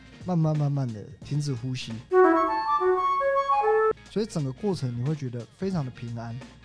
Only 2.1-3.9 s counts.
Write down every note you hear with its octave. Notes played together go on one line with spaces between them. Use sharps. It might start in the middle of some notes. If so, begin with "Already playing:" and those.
F#4
E4
C#6
A5
D6
F#4
C#6
C#5
C#6
G#5
A4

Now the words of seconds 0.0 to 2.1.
慢慢慢慢的停止呼吸。